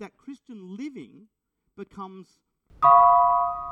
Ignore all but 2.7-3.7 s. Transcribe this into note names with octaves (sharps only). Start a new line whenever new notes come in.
F5 B5 C#6 D#6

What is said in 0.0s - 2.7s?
that Christian living becomes,